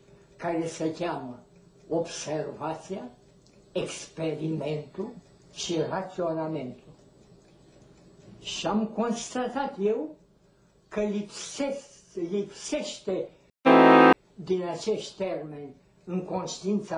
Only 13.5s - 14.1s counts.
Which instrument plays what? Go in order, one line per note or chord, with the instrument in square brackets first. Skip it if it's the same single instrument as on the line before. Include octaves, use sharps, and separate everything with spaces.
[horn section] E3 A3 C4 D#4 F#4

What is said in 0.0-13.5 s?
care se cheamă observația, experimentul și raționamentul. Și am constatat eu că lipsesc, lipsește